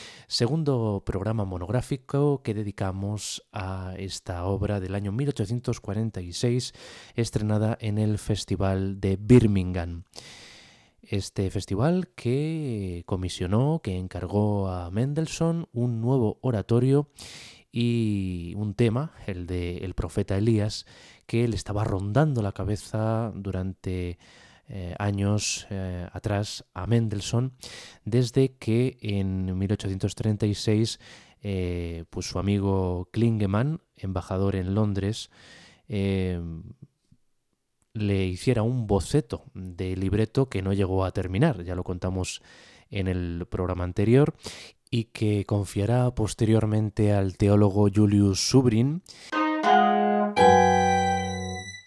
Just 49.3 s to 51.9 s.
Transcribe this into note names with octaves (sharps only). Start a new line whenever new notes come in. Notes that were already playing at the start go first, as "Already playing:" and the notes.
D#4 C5
G#3 F4 F#5
F#2 F#4 B4 G5 G#5 B6